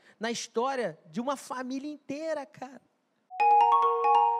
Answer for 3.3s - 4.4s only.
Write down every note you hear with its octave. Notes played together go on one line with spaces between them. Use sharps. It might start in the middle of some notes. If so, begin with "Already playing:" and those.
Already playing: F#5
A#4 G#5
G#5
F#5 A#5
C#6
A#4 C#6
F#5 G#5
A#5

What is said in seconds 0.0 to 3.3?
na história de uma família inteira, cara.